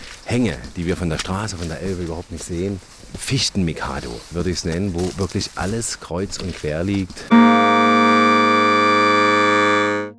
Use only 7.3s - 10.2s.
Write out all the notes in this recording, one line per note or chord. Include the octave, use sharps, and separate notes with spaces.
G#2 A#3 D6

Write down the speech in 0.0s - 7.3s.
Hänge, die wir von der Straße, von der Elbe überhaupt nicht sehen, Fichtenmikado, würde ich es nennen, wo wirklich alles kreuz und quer liegt,